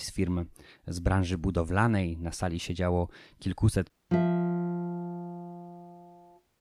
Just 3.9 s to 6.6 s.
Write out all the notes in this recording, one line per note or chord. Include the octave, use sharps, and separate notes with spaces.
F3 E5